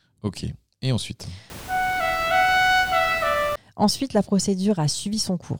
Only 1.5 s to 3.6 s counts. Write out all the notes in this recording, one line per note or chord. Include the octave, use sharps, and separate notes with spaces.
F#5
E5
F#5
E5
D5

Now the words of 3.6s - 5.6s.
Ensuite, la procédure a suivi son cours.